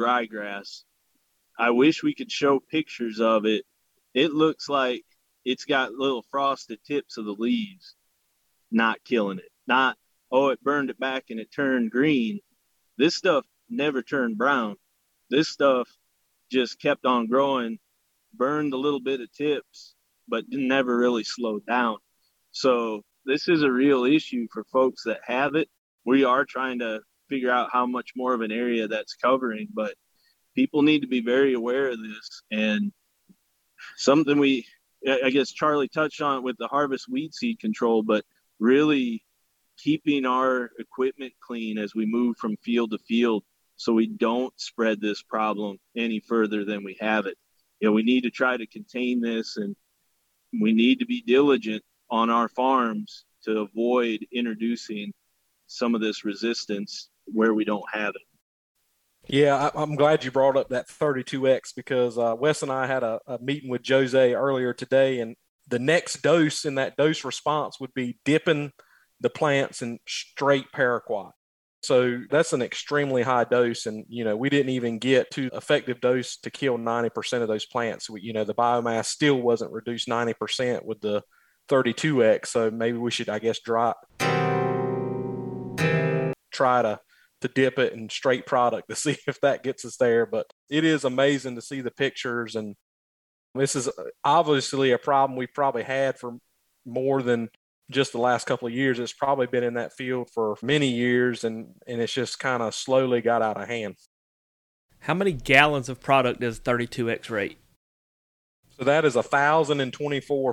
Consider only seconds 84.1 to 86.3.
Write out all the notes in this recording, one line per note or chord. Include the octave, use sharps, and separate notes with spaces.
B2 D#3 F#3 G3 C4
C3 D#3 E3